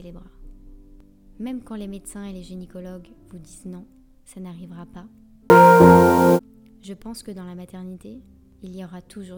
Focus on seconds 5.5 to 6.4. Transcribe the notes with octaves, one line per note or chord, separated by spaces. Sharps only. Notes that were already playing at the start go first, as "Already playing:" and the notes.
Already playing: F3 A#4 C5
F2